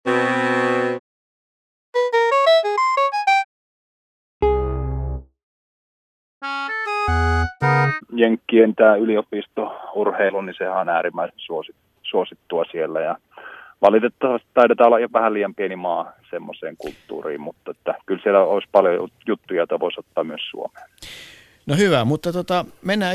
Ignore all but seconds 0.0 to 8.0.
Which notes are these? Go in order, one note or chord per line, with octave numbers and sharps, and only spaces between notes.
B2 C4
B4
A#4
C#5
E5
G#4
C6
C#5
G#5
G5
C2 G#4
C#4
A4
G#4 D#6
E2 F#5
C#3 B3 D#4 A#4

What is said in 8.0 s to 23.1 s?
Jenkkien tämä yliopistourheilu, niin sehän on äärimmäisen suosittua siellä ja valitettavasti taidetaan olla jo vähän liian pieni maa semmoiseen kulttuuriin, mutta että kyllä siellä olisi paljon juttuja, joita voisi ottaa myös Suomeen. No hyvä, mutta tota, mennään